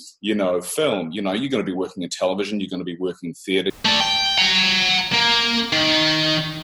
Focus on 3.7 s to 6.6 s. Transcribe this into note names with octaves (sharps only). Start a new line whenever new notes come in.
A3 D5
G5
F#5 A#5
A#3
D#3